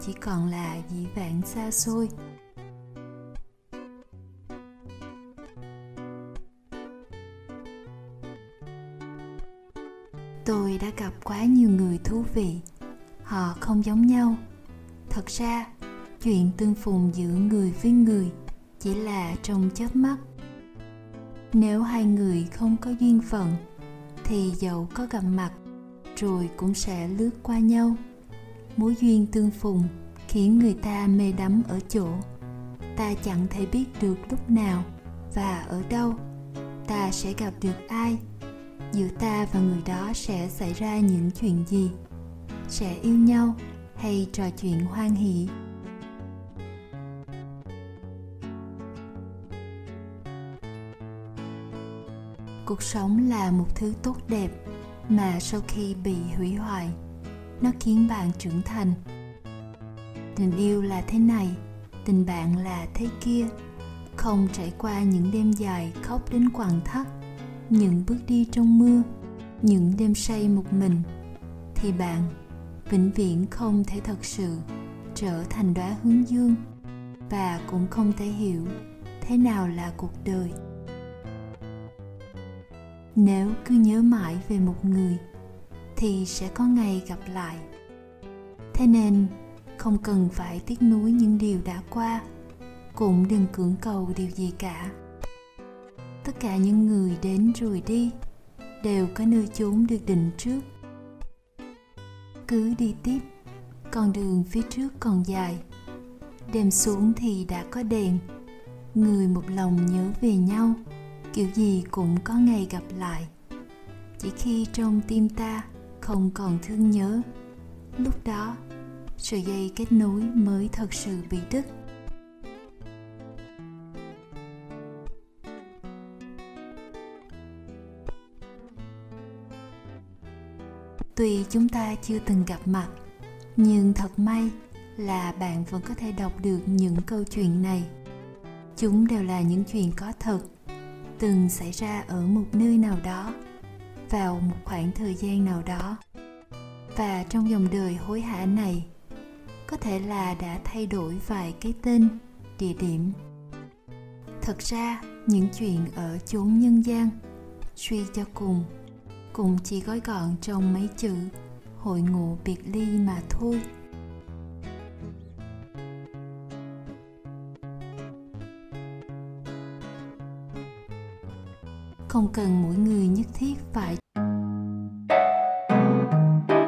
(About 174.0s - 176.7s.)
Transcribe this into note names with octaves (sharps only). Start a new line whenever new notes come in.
G#2
C#5 D#5 E5 F#5 A5
C3 F#3 G#3 A3 B3
D#3
D4 E4 F4 G4 D#5 G#5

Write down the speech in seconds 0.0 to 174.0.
chỉ còn là dĩ vãng xa xôi. Đã gặp quá nhiều người thú vị. Họ không giống nhau. Thật ra, chuyện tương phùng giữa người với người chỉ là trong chớp mắt. Nếu hai người không có duyên phận, thì dẫu có gặp mặt, rồi cũng sẽ lướt qua nhau. Mối duyên tương phùng khiến người ta mê đắm ở chỗ, ta chẳng thể biết được lúc nào và ở đâu, ta sẽ gặp được ai giữa ta và người đó sẽ xảy ra những chuyện gì? Sẽ yêu nhau hay trò chuyện hoan hỷ? Cuộc sống là một thứ tốt đẹp mà sau khi bị hủy hoại, nó khiến bạn trưởng thành. Tình yêu là thế này, tình bạn là thế kia. Không trải qua những đêm dài khóc đến quằn thắt những bước đi trong mưa, những đêm say một mình, thì bạn vĩnh viễn không thể thật sự trở thành đóa hướng dương và cũng không thể hiểu thế nào là cuộc đời. Nếu cứ nhớ mãi về một người, thì sẽ có ngày gặp lại. Thế nên, không cần phải tiếc nuối những điều đã qua, cũng đừng cưỡng cầu điều gì cả tất cả những người đến rồi đi, đều có nơi chốn được định trước. Cứ đi tiếp, con đường phía trước còn dài. Đêm xuống thì đã có đèn. Người một lòng nhớ về nhau, kiểu gì cũng có ngày gặp lại. Chỉ khi trong tim ta không còn thương nhớ, lúc đó, sợi dây kết nối mới thật sự bị đứt. Tuy chúng ta chưa từng gặp mặt, nhưng thật may là bạn vẫn có thể đọc được những câu chuyện này. Chúng đều là những chuyện có thật, từng xảy ra ở một nơi nào đó, vào một khoảng thời gian nào đó. Và trong dòng đời hối hả này, có thể là đã thay đổi vài cái tên, địa điểm. Thật ra, những chuyện ở chốn nhân gian, suy cho cùng cũng chỉ gói gọn trong mấy chữ, hội ngộ biệt ly mà thôi. Không cần mỗi người nhất thiết phải